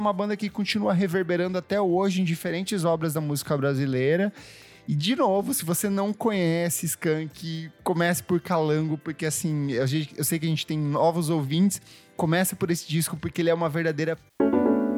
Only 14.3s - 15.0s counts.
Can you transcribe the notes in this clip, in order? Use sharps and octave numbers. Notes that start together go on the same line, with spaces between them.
A3 C#4
B3 D4
A3 C#4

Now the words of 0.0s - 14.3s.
uma banda que continua reverberando até hoje em diferentes obras da música brasileira. E de novo, se você não conhece Skank, comece por Calango, porque assim, eu, eu sei que a gente tem novos ouvintes. Comece por esse disco, porque ele é uma verdadeira